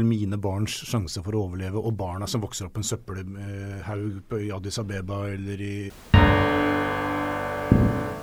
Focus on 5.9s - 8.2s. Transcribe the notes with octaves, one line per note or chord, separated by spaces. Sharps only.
G1 D3 A#5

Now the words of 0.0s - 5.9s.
mine barns sjanse for å overleve og barna som vokser opp på en søppelhaug i Addis Abeba eller i,